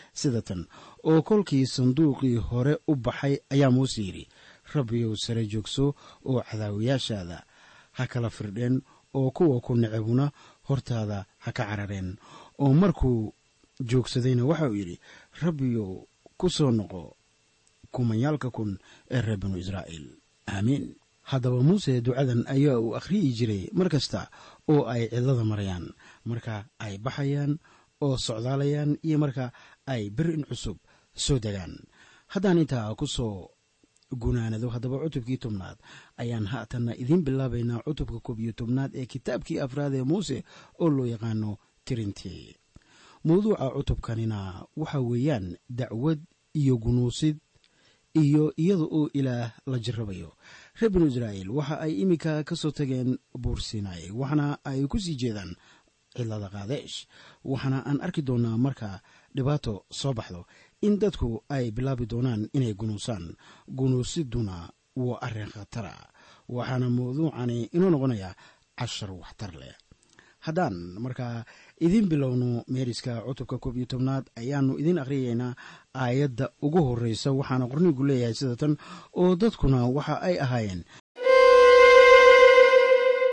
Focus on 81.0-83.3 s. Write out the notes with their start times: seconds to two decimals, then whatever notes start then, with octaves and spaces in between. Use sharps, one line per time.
81.22 B4 C5